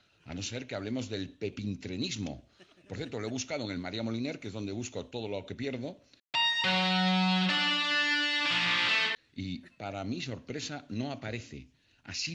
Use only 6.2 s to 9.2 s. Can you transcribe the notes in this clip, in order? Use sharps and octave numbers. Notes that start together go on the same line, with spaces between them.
A#5
F#3
D4 D5
F3 D4
A3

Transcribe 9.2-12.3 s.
Y para mi sorpresa no aparece. Así